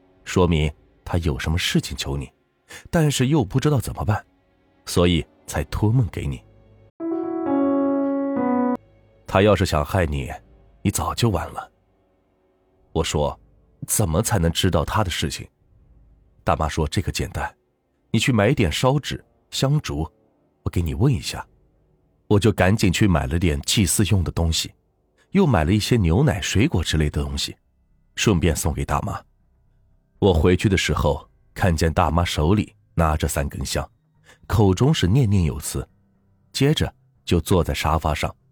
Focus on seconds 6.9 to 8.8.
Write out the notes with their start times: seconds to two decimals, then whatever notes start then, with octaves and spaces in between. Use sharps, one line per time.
7.00 E4
7.11 F#4
7.23 E4
7.46 C#4
8.36 B3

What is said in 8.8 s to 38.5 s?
他要是想害你，你早就完了。我说，怎么才能知道他的事情？大妈说这个简单，你去买点烧纸、香烛，我给你问一下。我就赶紧去买了点祭祀用的东西，又买了一些牛奶、水果之类的东西，顺便送给大妈。我回去的时候，看见大妈手里。拿着三根香，口中是念念有词，接着就坐在沙发上